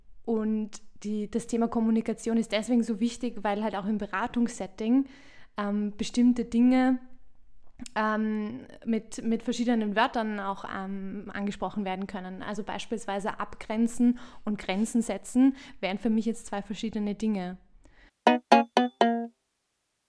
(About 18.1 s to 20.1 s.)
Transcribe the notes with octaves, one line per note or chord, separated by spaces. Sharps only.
B3 D#4
A#3 C#4
B3
A#3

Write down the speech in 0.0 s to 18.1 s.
und die, das Thema Kommunikation ist deswegen so wichtig, weil halt auch im Beratungssetting ähm, bestimmte Dinge ähm, mit, mit verschiedenen Wörtern auch ähm, angesprochen werden können. Also beispielsweise abgrenzen und Grenzen setzen wären für mich jetzt zwei verschiedene Dinge.